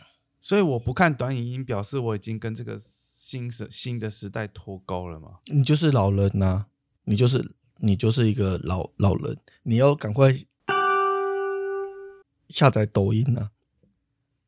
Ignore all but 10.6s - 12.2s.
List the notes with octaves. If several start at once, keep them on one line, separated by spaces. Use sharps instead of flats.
G4 F#5 D6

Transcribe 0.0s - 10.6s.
所以我不看短影音，表示我已经跟这个新时新的时代脱钩了嘛？你就是老人呐、你就是你就是一个老老人，你要赶快